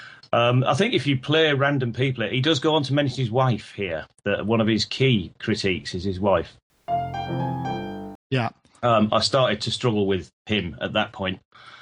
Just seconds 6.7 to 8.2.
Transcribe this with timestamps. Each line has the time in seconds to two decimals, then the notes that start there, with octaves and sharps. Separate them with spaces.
6.88 F1 F5
7.14 G5
7.27 F2 C3 E3
7.40 G#5
7.65 G1 G5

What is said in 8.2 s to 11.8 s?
yeah. Um, I started to struggle with him at that point